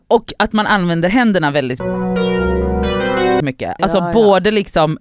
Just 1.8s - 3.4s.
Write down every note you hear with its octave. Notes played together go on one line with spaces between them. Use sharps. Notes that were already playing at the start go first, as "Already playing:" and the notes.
Already playing: B2 F#3 B4
F#3
B2 A#4
C#2
B2
G3 B4
C4 C5
G3
F#4 F#5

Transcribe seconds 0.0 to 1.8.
och att man använder händerna väldigt